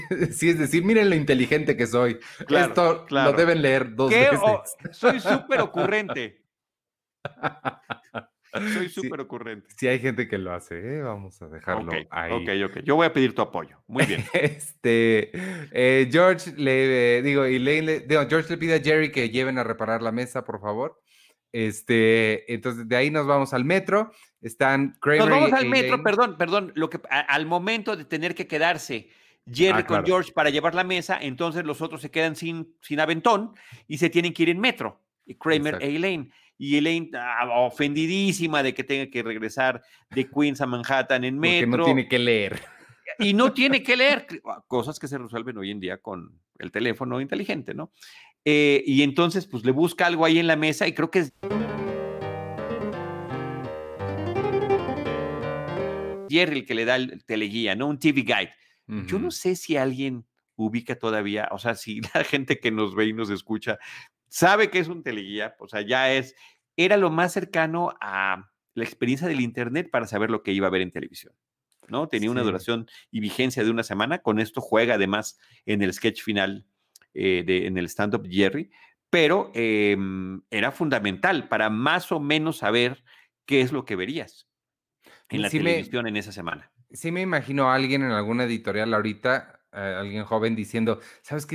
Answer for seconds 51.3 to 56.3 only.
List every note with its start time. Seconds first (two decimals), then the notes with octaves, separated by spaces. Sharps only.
51.43 G3
51.50 D2 D3 G#3
51.60 A#3
51.69 G#3
51.78 G3
51.86 D#2 D#3
52.21 G2 D#3
52.58 D#2 D3 G#3
52.70 A#3
52.81 G#3
52.92 G2 D3 F3
53.29 F2 C3 D#3
53.64 D#2 D#3
53.99 G2 D3
54.08 D4
54.18 D#4
54.26 F4
54.35 F2 C3 D#3 G4
54.44 G#4
54.52 G4
54.61 G#4
54.70 F2 D3 G4
54.79 F4
54.88 C4
54.96 D4
55.05 D#2 D3 A#3
55.41 D#2 D3
55.68 F3
55.76 D#2 D#3 G3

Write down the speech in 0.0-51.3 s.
sí, es decir, miren lo inteligente que soy. Claro, Esto lo deben leer dos veces. soy súper ocurrente. Soy súper ocurrente. Sí, hay gente que lo hace, ¿eh? vamos a dejarlo ahí. Ok, ok. Yo voy a pedir tu apoyo. Muy bien. este, eh, George le, digo, y le, digo, George le pide a Jerry que lleven a reparar la mesa, por favor. Este, entonces de ahí nos vamos al metro. Están Kramer Nos vamos al metro, perdón, perdón. Lo que al momento de tener que quedarse Jerry ah, con George para llevar la mesa, entonces los otros se quedan sin, sin aventón y se tienen que ir en metro. Y Kramer e Elaine y Elaine ah, ofendidísima de que tenga que regresar de Queens a Manhattan en metro. Porque no tiene que leer. Y no tiene que leer, cosas que se resuelven hoy en día con el teléfono inteligente, ¿no? Eh, y entonces, pues le busca algo ahí en la mesa y creo que es